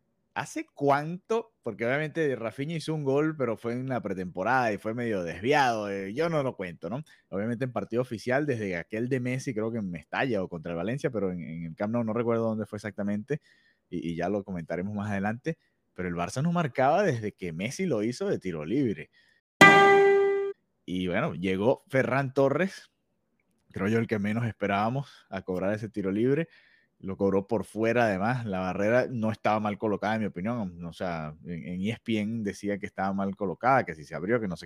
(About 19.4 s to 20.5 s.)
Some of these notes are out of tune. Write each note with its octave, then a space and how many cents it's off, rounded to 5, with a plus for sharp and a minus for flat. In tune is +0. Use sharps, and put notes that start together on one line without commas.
G4 +20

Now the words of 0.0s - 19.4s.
¿Hace cuánto? Porque obviamente Rafinha hizo un gol, pero fue en la pretemporada y fue medio desviado. Eh, yo no lo cuento, ¿no? Obviamente en partido oficial, desde aquel de Messi, creo que en Mestalla o contra el Valencia, pero en, el Camp Nou no recuerdo dónde fue exactamente y, y, ya lo comentaremos más adelante. Pero el Barça no marcaba desde que Messi lo hizo de tiro libre.